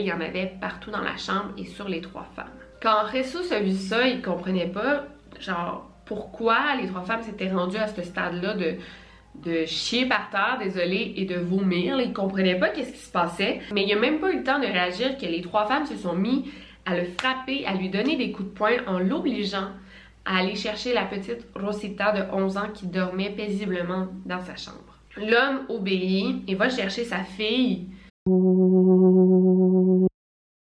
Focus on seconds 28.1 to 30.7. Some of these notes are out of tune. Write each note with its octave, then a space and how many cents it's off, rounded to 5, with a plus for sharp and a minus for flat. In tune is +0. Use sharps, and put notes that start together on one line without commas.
F#3 +0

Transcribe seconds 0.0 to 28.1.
Il y en avait partout dans la chambre et sur les trois femmes. Quand Jesus a vu ça, il comprenait pas, genre, pourquoi les trois femmes s'étaient rendues à ce stade-là de, de chier par terre, désolé, et de vomir. Il comprenait pas qu'est-ce qui se passait. Mais il a même pas eu le temps de réagir que les trois femmes se sont mis à le frapper, à lui donner des coups de poing en l'obligeant à aller chercher la petite Rosita de 11 ans qui dormait paisiblement dans sa chambre. L'homme obéit et va chercher sa fille